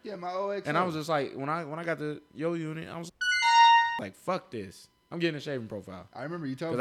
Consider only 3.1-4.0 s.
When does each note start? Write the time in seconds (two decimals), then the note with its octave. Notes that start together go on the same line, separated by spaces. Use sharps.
3.21 F#6
3.31 C7
3.42 A#5